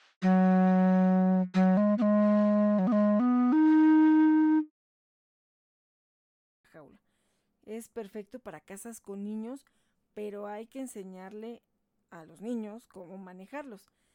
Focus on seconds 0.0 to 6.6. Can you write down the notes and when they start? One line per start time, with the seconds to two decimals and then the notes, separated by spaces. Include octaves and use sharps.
0.22 F#3
1.55 F#3
1.77 G#3
1.98 B3
2.02 G#3
2.79 F#3
2.87 B3
2.92 G#3
3.20 B3
3.52 D#4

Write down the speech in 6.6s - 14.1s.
jaula. Es perfecto para casas con niños, pero hay que enseñarle a los niños cómo manejarlos,